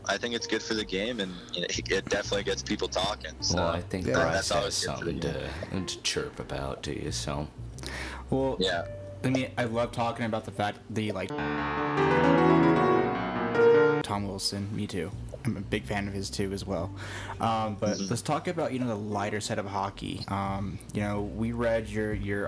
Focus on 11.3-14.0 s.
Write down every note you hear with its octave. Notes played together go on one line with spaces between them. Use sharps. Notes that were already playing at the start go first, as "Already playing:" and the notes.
Already playing: D3
D2
D2
D3
E2 G4
B4
E3
C#4
E2 F#4
E4
C#3
E4
A#2 F#4
B1
B1
A#2
D3 A#4
D3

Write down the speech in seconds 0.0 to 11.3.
I think it's good for the game and you know, it, it definitely gets people talking so Well, I think Yeah. Bryce That's has always good for the something to, to chirp about do you. So Well, yeah I mean, I love talking about the fact that you like